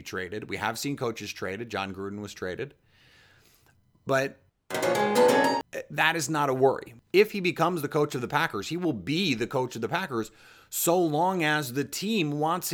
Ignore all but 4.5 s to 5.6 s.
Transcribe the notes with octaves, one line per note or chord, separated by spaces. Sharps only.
F#2 D#3
A#2 E3 F3 C#5
D#3 G#3
E2 E3 F3 D4 D#4 B4
F#3 C4 C#4 D#4 A4 D5
A#5